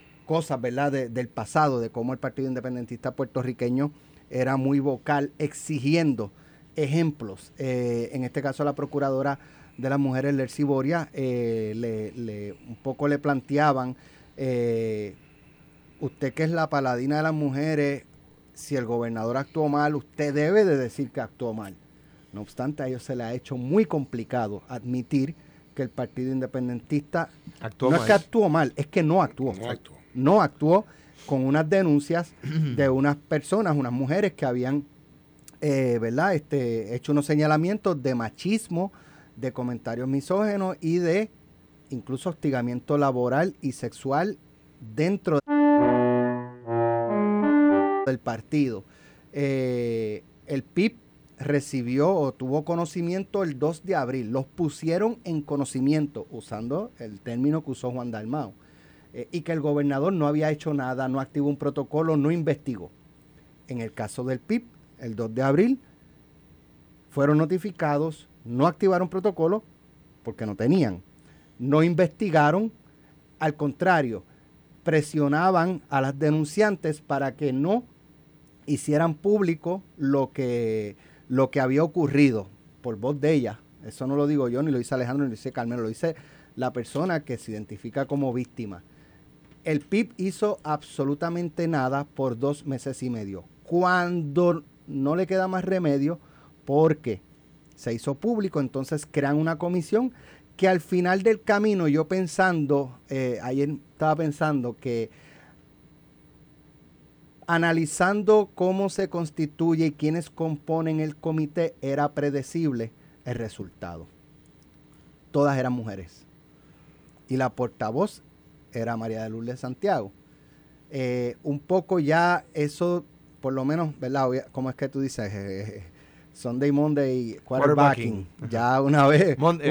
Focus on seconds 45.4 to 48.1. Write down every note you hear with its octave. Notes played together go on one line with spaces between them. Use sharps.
D4
B2
A#2
G#3
D4
G4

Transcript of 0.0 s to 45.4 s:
cosas, ¿verdad?, del pasado, de cómo el Partido Independentista puertorriqueño era muy vocal exigiendo ejemplos. Eh, en este caso, la procuradora de las mujeres, Lercy Boria, eh, le, un poco le planteaban, eh, usted que es la paladina de las mujeres, si el gobernador actuó mal, usted debe de decir que actuó mal. No obstante, a ellos se le ha hecho muy complicado admitir que el Partido Independentista no es que actuó mal, es que no actuó. No actuó. No actuó con unas denuncias de unas personas, unas mujeres que habían, eh, ¿verdad? Este, hecho unos señalamientos de machismo, de comentarios misógenos y de incluso hostigamiento laboral y sexual dentro